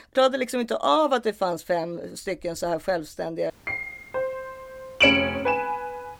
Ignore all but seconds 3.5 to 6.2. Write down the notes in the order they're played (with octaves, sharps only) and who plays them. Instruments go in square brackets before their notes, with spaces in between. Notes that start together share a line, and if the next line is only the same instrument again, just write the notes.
[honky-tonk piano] C7
C5
F1 C#4 C#7 D7 E7 F#7
B4 G#5 E7